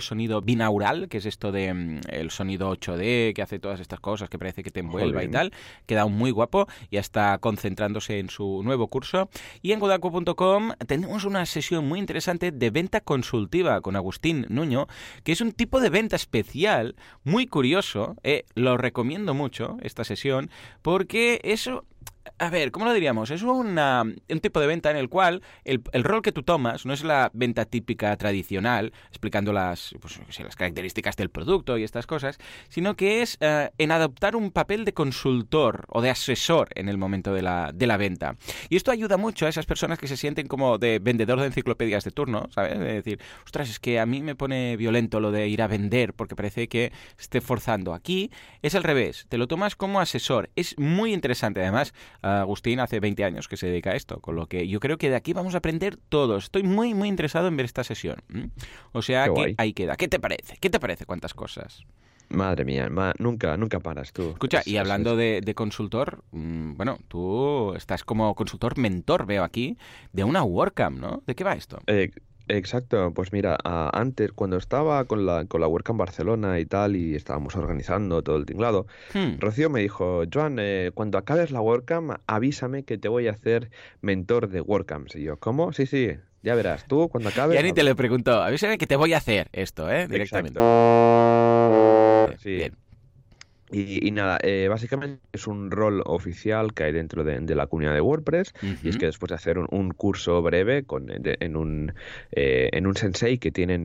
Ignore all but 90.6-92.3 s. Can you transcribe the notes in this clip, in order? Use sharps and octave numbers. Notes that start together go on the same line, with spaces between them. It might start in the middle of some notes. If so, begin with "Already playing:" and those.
Already playing: A#2
A2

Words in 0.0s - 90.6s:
sonido binaural, que es esto de mm, el sonido 8D, que hace todas estas cosas, que parece que te envuelva y tal. Queda muy guapo, ya está concentrándose en su nuevo curso. Y en godaco.com tenemos una sesión muy interesante de venta consultiva con Agustín Nuño, que es un tipo de venta especial, muy curioso. eh, lo recomiendo mucho, esta sesión, porque eso... A ver, ¿cómo lo diríamos? Es una- un tipo de venta en el cual el, el rol que tú tomas no es la venta típica tradicional, explicando las, pues, las características del producto y estas cosas, sino que es eh, en adoptar un papel de consultor o de asesor en el momento de la, de la venta. Y esto ayuda mucho a esas personas que se sienten como de vendedor de enciclopedias de turno, ¿sabes? De decir, ostras, es que a mí me pone violento lo de ir a vender porque parece que esté forzando. Aquí es al revés, te lo tomas como asesor. Es muy interesante, además, Agustín hace 20 años que se dedica a esto, con lo que yo creo que de aquí vamos a aprender todos. Estoy muy, muy interesado en ver esta sesión. O sea Qué que guay. ahí queda. ¿Qué te parece? ¿Qué te parece cuántas cosas? Madre mía, ma- nunca, nunca paras tú. Escucha, Es- y hablando es- de, de consultor, mm, bueno, tú estás como consultor mentor, veo aquí, de una WordCamp, ¿no? ¿De qué va esto? Eh, exacto, pues mira, antes cuando estaba con la, con la WordCamp Barcelona y tal, y estábamos organizando todo el tinglado, Hmm. Rocío me dijo, Joan, eh, cuando acabes la WordCamp, avísame que te voy a hacer mentor de WordCamps. Y yo, ¿cómo? Sí, sí, ya verás, tú cuando acabes... Ya ni te lo preguntto, avísame que te voy a hacer esto, ¿eh? Directamente.